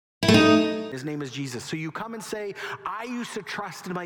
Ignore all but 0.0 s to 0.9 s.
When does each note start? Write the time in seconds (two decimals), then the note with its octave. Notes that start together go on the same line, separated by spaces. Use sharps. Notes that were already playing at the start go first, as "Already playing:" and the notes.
0.23 E4
0.28 A3
0.34 D#4